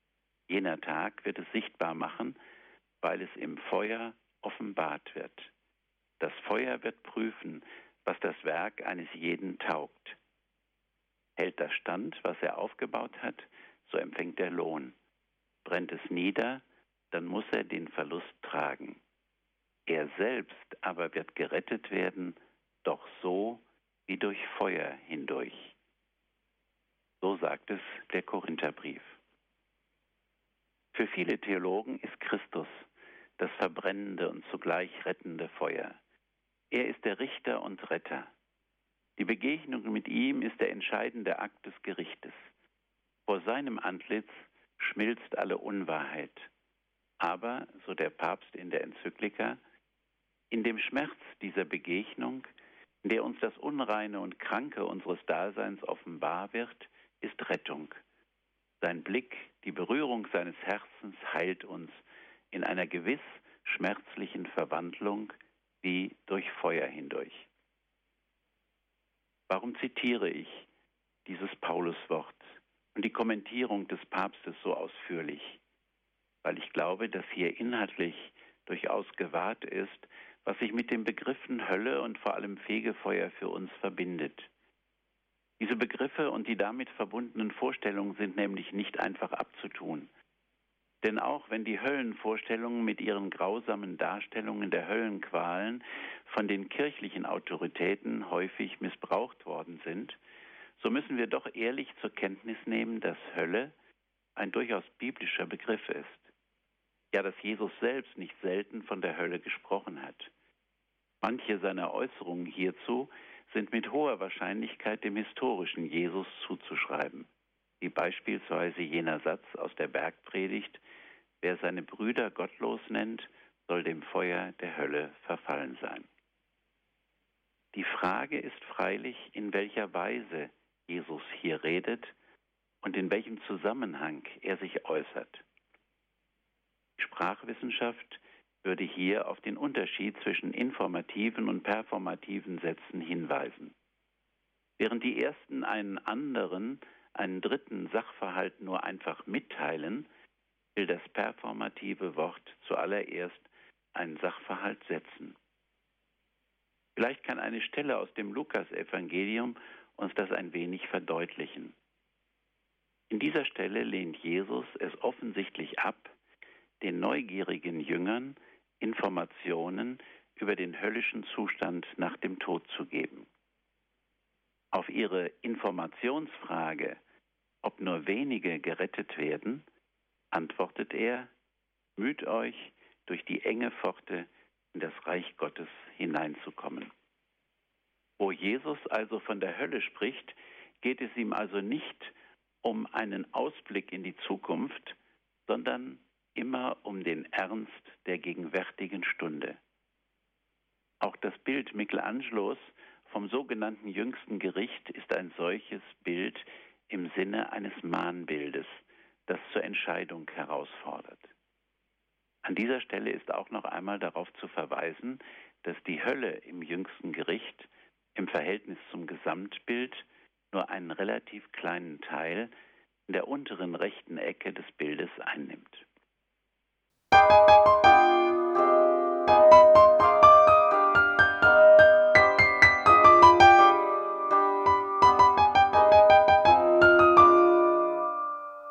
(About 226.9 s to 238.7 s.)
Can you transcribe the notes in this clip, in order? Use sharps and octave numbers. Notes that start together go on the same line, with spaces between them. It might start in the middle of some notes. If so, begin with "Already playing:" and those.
D#4 G#4 B4 D5 G5
G#5
G#5
C6
B3 D4 F4 G#4 G5
G#3 C4 G4
G#3 B3 D#4 G#5
B5
C6
D#4 G#4 D5 F5 C6
D6
D#6
D4 G4 D5 F5
F6
G6
G#3 B3 D#4 F6
G6
B3 D4 G4 C5 B6
C7
B6
F3 G#3 D4 G#4 D#6
D6
B5
G5
G3 D4 G#4 D5
G3 D4 G4
B5
G3 B3 D4 B5
B5
G#5
G5
D#4 G#4 B4 D#5 G#5
G#5
G5
G5
F3 C4 D#4 G#5
F6
D#6
G#3 D4 F4 B4 D6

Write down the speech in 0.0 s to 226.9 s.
Jener Tag wird es sichtbar machen, weil es im Feuer offenbart wird. Das Feuer wird prüfen, was das Werk eines jeden taugt. Hält das stand, was er aufgebaut hat, so empfängt er Lohn. Brennt es nieder, dann muss er den Verlust tragen. Er selbst aber wird gerettet werden, doch so wie durch Feuer hindurch. So sagt es der Korintherbrief. Für viele Theologen ist Christus das verbrennende und zugleich rettende Feuer. Er ist der Richter und Retter. Die Begegnung mit ihm ist der entscheidende Akt des Gerichtes. Vor seinem Antlitz schmilzt alle Unwahrheit. Aber, so der Papst in der Enzyklika, in dem Schmerz dieser Begegnung, in der uns das Unreine und Kranke unseres Daseins offenbar wird, ist Rettung. Sein Blick, die Berührung seines Herzens heilt uns in einer gewiss schmerzlichen Verwandlung wie durch Feuer hindurch. Warum zitiere ich dieses Pauluswort und die Kommentierung des Papstes so ausführlich? Weil ich glaube, dass hier inhaltlich durchaus gewahrt ist, was sich mit den Begriffen Hölle und vor allem Fegefeuer für uns verbindet. Diese Begriffe und die damit verbundenen Vorstellungen sind nämlich nicht einfach abzutun. Denn auch wenn die Höllenvorstellungen mit ihren grausamen Darstellungen der Höllenqualen von den kirchlichen Autoritäten häufig missbraucht worden sind, so müssen wir doch ehrlich zur Kenntnis nehmen, dass Hölle ein durchaus biblischer Begriff ist. Ja, dass Jesus selbst nicht selten von der Hölle gesprochen hat. Manche seiner Äußerungen hierzu sind mit hoher Wahrscheinlichkeit dem historischen Jesus zuzuschreiben, wie beispielsweise jener Satz aus der Bergpredigt, wer seine Brüder gottlos nennt, soll dem Feuer der Hölle verfallen sein. Die Frage ist freilich, in welcher Weise Jesus hier redet und in welchem Zusammenhang er sich äußert. Die Sprachwissenschaft würde hier auf den Unterschied zwischen informativen und performativen Sätzen hinweisen. Während die ersten einen anderen, einen dritten Sachverhalt nur einfach mitteilen, will das performative Wort zuallererst einen Sachverhalt setzen. Vielleicht kann eine Stelle aus dem Lukasevangelium uns das ein wenig verdeutlichen. In dieser Stelle lehnt Jesus es offensichtlich ab, den neugierigen Jüngern Informationen über den höllischen Zustand nach dem Tod zu geben. Auf ihre Informationsfrage, ob nur wenige gerettet werden, antwortet er, müht euch, durch die enge Pforte in das Reich Gottes hineinzukommen. Wo Jesus also von der Hölle spricht, geht es ihm also nicht um einen Ausblick in die Zukunft, sondern immer um den Ernst der gegenwärtigen Stunde. Auch das Bild Michelangelos vom sogenannten jüngsten Gericht ist ein solches Bild im Sinne eines Mahnbildes, das zur Entscheidung herausfordert. An dieser Stelle ist auch noch einmal darauf zu verweisen, dass die Hölle im jüngsten Gericht im Verhältnis zum Gesamtbild nur einen relativ kleinen Teil in der unteren rechten Ecke des Bildes einnimmt.